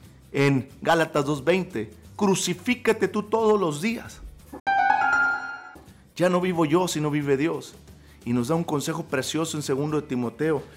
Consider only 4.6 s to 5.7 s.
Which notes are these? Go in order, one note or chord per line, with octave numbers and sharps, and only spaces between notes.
G5
F#5
G#5
F6
F6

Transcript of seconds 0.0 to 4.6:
en Gálatas 2:20, crucifícate tú todos los días.